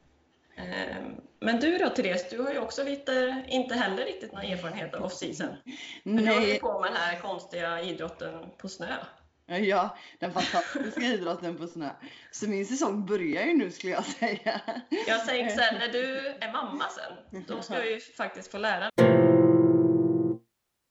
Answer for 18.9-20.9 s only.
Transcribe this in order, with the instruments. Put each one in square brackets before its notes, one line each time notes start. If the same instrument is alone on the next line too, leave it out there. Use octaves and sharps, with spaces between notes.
[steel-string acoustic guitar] A2 C3 E3 F3 A#3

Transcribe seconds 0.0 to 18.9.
Mm. Ehm, men du då Therese, du har ju också lite, inte heller riktigt någon erfarenhet av off-season. Men du håller på med den här konstiga idrotten på snö. Ja, den fantastiska idrotten på snö. Så min säsong börjar ju nu skulle jag säga. Jag tänkte sen när du är mamma sen, då ska jag ju faktiskt få lära